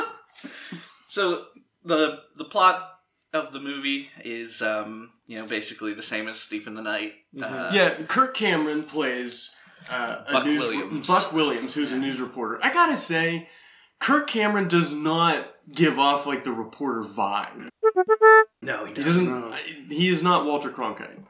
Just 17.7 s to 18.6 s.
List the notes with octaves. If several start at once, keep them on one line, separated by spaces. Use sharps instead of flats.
A4
F#4
A4
A4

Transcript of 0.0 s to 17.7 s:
so the the plot of the movie is um, you know basically the same as Thief in the Night. Uh, Yeah, Kirk Cameron plays uh, a Buck news Williams. Buck Williams, who's a news reporter. I gotta say, Kirk Cameron does not give off like the reporter vibe.